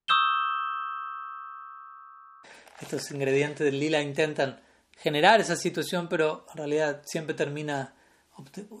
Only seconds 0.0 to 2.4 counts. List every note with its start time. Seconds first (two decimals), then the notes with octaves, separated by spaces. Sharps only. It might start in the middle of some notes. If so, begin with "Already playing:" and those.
0.08 C#6 D#6 E6 G6 E7 G7